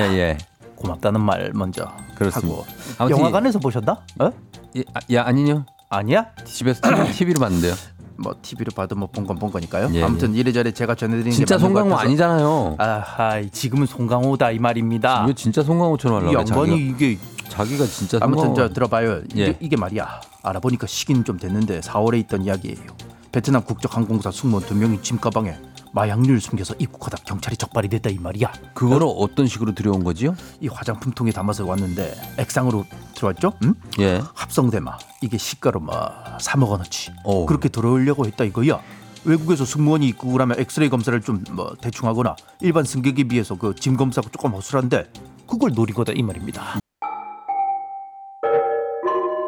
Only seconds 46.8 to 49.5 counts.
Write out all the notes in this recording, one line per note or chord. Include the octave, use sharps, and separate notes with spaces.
G#5 E6
G5
A#4 B4 C#5 D5 G5
D5
F4 F#4 D#5 C6